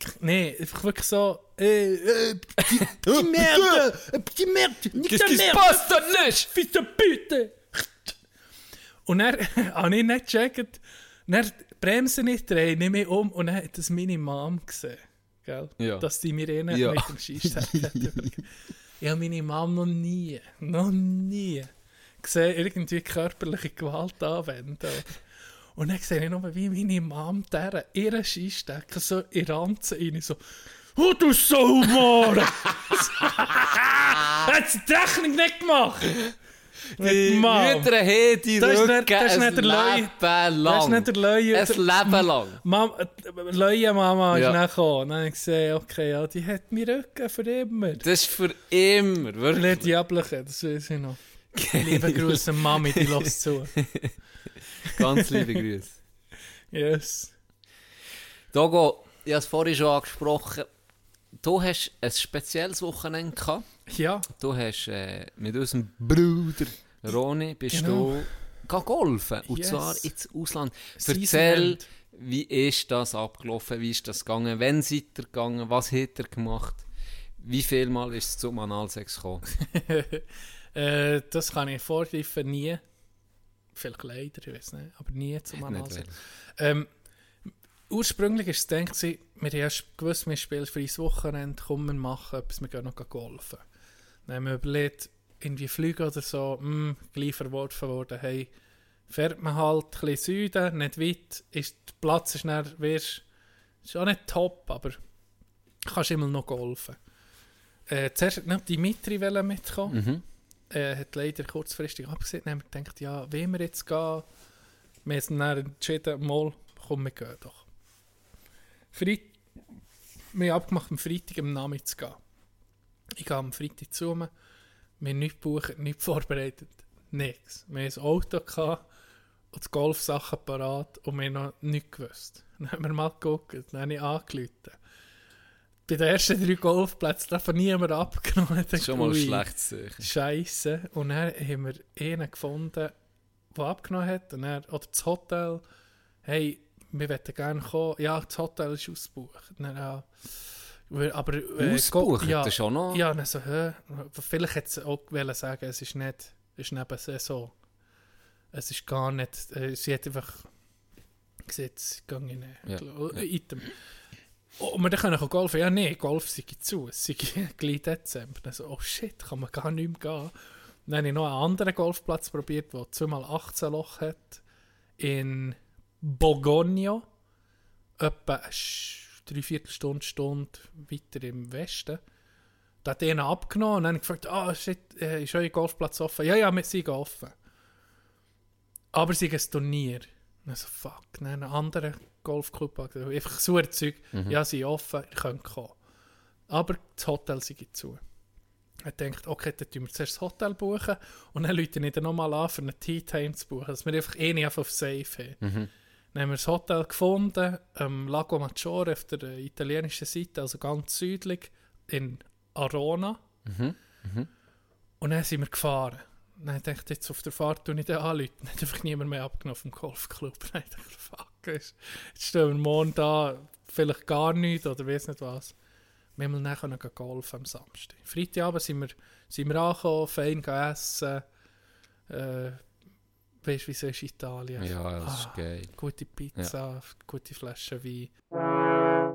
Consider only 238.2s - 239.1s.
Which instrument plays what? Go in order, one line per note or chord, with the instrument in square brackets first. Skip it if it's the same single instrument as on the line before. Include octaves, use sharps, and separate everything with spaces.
[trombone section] C#3 E3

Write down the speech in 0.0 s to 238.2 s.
Nee, einfach wirklich so, äh, äh, die, die Merde, die Merde, nicht Das der das Merde. passt doch nicht! Bitte, bitte! Und dann habe ich nicht gecheckt. Dann die Bremse nicht drehen, nehme ich um und dann hat das meine Mom gesehen. Gell? Ja. Dass die mir einen Ja. mit dem Skisteck hat. Ich habe meine Mom noch nie, noch nie gesehen, irgendwie körperliche Gewalt anwenden. Und dann sehe ich nur, wie meine Mom der ihren Skistecker so in Ranzen rein, so «Oh, du Sauber!» Hat die Rechnung nicht gemacht? Die. Mütter haben die Das Rücken nicht- das ein Leben Das ist lang. nicht der Leue. Ein Leben lang. Mam, äh, Leue Mama ist Ja. dann gekommen. Dann habe ich gesehen, okay, ja, die hat meinen Rücken für immer. Das ist für immer, wirklich. Nicht Diabliche, das weiß ich noch. Liebe Grüße, Mami, die lässt zu. Ganz liebe Grüße. Yes. Dogo, ich habe es vorhin schon angesprochen. Du hast ein spezielles Wochenende gehabt. Ja, Du hast äh, mit unserem Bruder Roni bist Genau. du golfen. Und Yes. zwar ins Ausland. Season Erzähl, End. wie ist das abgelaufen? Wie ist das gegangen? Wann seid ihr gegangen? Was hat er gemacht? Wie viel Mal ist es zum Analsex gekommen? äh, das kann ich vorgreifen, nie. Vielleicht leider, ich weiß nicht, aber nie zum Analsex. Ähm, ursprünglich war es gedacht, wir haben erst gewusst, wir spielen für ein Wochenende, kommen wir machen etwas, wir gehen noch golfen. Dann haben wir überlegt, irgendwie fliegen oder so, mh, gleich verworfen worden, hey, fährt man halt ein bisschen Süden, nicht weit, ist, der Platz ist dann, wirst, ist auch nicht top, aber kannst immer noch golfen. Äh, zuerst noch Dimitri mitkommen, Mhm. äh, hat leider kurzfristig abgesehen. Dann haben wir gedacht, ja, wie wir jetzt gehen. Wir haben dann entschieden, mal, komm, wir gehen doch. Freit wir haben abgemacht, am Freitag am Nachmittag zu gehen. Ich gehe am Freitag zu mir. Wir haben nichts gebucht, nichts vorbereitet. Nichts. Wir haben ein Auto gehabt und die Golfsachen parat und wir haben noch nichts gewusst. Dann haben wir mal geguckt, dann habe ich angerufen. Bei den ersten drei Golfplätzen darf niemand abgenommen. Ich dachte, Schon mal schlecht sicher. Scheiße. Und dann haben wir einen gefunden, der abgenommen hat. Und dann, oder das Hotel. Hey, wir möchten gerne kommen. Ja, das Hotel ist ausgebucht. Dann, ja, aber, äh, Ausgebucht? go- Ja, Das ist auch noch... ja, dann so, hä? Vielleicht hätte sie auch wollen sagen, es ist nicht, es ist neben Saison. Es ist gar nicht, äh, sie hat einfach gesagt, sie gehe in Ja, ein Item. Oh, wir können golfen. Ja, nee, Golf sei zu. Es sei gleich Dezember. Dann so, oh shit, kann man gar nicht mehr gehen. Dann habe ich noch einen anderen Golfplatz probiert, der 2x18 Loch hat. In Bogogno. Etwa eine Sch- Dreiviertelstunde, Stunde weiter im Westen. Da hat einer abgenommen und dann gefragt, ah shit, äh, ist euer Golfplatz offen? Ja, ja, wir sind offen. Aber es ist ein Turnier. Und ich so, fuck, dann einen anderen Golfclub angesagt. Einfach so ein Zeug. Ja, sie sind offen, ihr könnt kommen. Aber das Hotel sei zu. Er denkt, okay, dann tun wir zuerst das Hotel buchen und dann Leute ich dann nochmal an, für einen Tea Time zu buchen, dass wir einfach eh nicht einfach auf Safe haben. Dann haben wir das Hotel gefunden, am Lago Maggiore auf der italienischen Seite, also ganz südlich, in Arona. Und dann sind wir gefahren. Dann dachte ich, jetzt auf der Fahrt tue ich den anrufen. Dann hat einfach niemand mehr abgenommen vom Golfclub. Dann dachte ich, fuck, jetzt stehen wir morgen da, vielleicht gar nichts oder weiß nicht was. Wir haben dann golfen am Samstag. Freitagabend sind wir, sind wir angekommen, fein gegessen. Äh, weißt du, wie es ist Italien? Ja, das ist Ah, geil. Gute Pizza, gute Flaschen Wein.